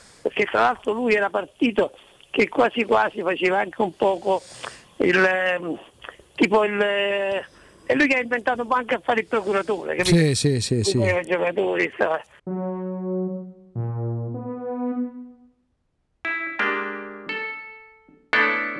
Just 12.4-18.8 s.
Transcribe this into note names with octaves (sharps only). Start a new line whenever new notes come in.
F#3
A#2
B3
E4
G#3 A#3 D4 G4
A4
A3 B3 D4 E4 A4 C#5